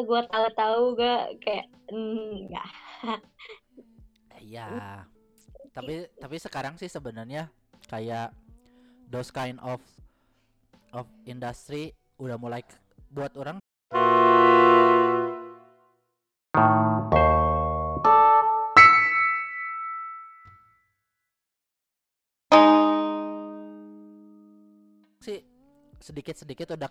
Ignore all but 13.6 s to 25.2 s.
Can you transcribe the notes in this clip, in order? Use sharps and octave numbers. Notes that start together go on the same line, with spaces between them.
A#2 F4 F#4 B4 E5
A2 D#3
D#2 C5 C#6
A4 D5
E6 B6 C#7
G#3 D#4